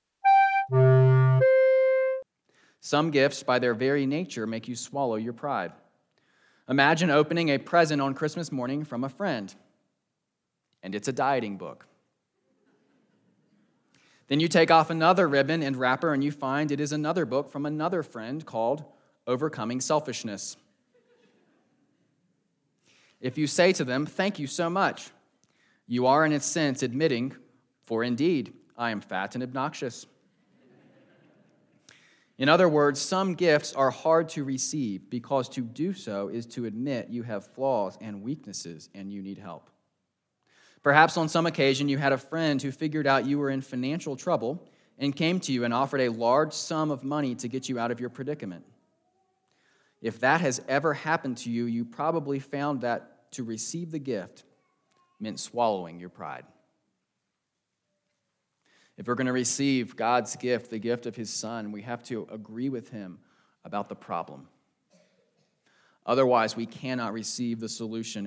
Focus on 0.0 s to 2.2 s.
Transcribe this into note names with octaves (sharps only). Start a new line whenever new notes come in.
G5
C3
C5